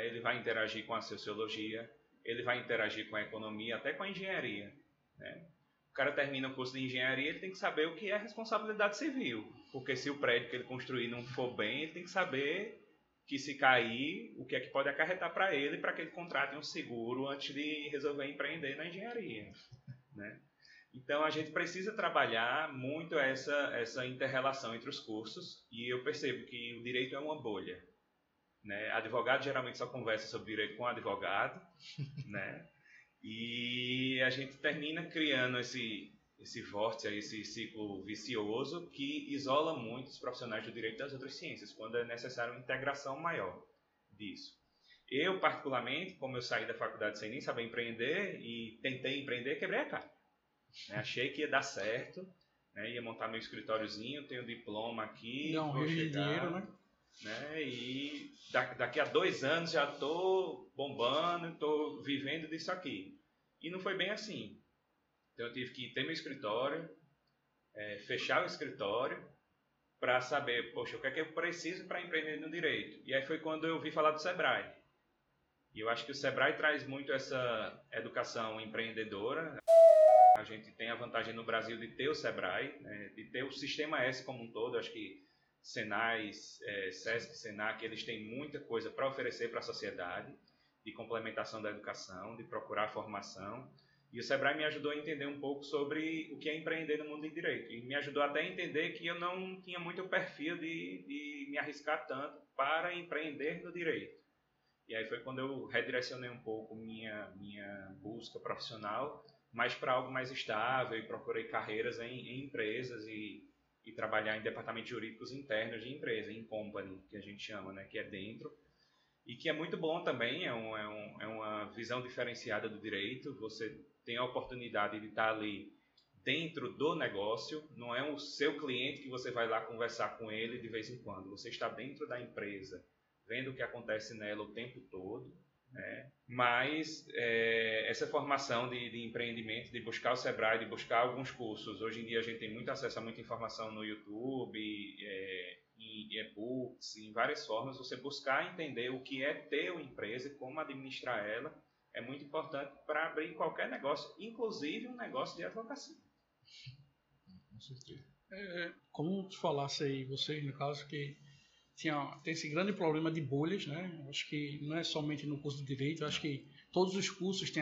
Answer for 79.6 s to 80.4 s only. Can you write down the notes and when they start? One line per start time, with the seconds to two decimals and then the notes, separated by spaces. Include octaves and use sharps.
79.68 E5
79.89 D#5
80.08 F#5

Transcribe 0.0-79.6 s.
ele vai interagir com a sociologia, ele vai interagir com a economia, até com a engenharia. Né? O cara termina o curso de engenharia, ele tem que saber o que é responsabilidade civil, porque se o prédio que ele construir não for bem, ele tem que saber que se cair, o que é que pode acarretar para ele, para que ele contrate um seguro antes de resolver empreender na engenharia. Né? Então a gente precisa trabalhar muito essa, essa inter-relação entre os cursos e eu percebo que o direito é uma bolha. Né? Advogado geralmente só conversa sobre direito com advogado, né? E a gente termina criando esse esse vórtice, esse ciclo vicioso que isola muito os profissionais do direito das outras ciências, quando é necessário uma integração maior disso. Eu, particularmente, como eu saí da faculdade sem nem saber empreender e tentei empreender, quebrei a cara. Né? Achei que ia dar certo, né? ia montar meu escritóriozinho, tenho diploma aqui. Não, vou chegar, dinheiro, né? né? E daqui a dois anos já estou bombando, estou vivendo disso aqui. E não foi bem assim. Então eu tive que ter meu escritório, é, fechar o escritório, para saber, poxa, o que é que eu preciso para empreender no direito. E aí foi quando eu vi falar do Sebrae. E eu acho que o Sebrae traz muito essa educação empreendedora.